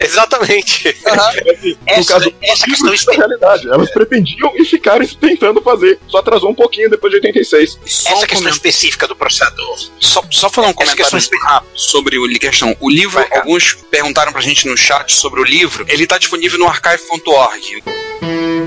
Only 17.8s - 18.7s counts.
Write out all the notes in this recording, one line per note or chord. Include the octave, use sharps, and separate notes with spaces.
A4
E3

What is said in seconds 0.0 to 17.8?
Exatamente. Uhum. essa, caso, essa questão é realidade. Elas pretendiam e ficaram tentando fazer. Só atrasou um pouquinho depois de 86. Só essa um questão específica do processador. Só, só falar um comentário rápido sobre o questão. O livro, Vai, alguns perguntaram pra gente no chat sobre o livro. Ele tá disponível no archive.org.